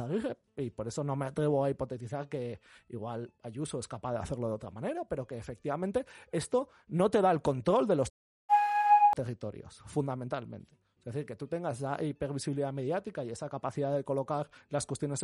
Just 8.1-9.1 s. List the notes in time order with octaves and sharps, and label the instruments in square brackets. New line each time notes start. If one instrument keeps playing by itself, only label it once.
[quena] G#5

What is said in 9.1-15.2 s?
territorios, fundamentalmente. Es decir, que tú tengas esa hipervisibilidad mediática y esa capacidad de colocar las cuestiones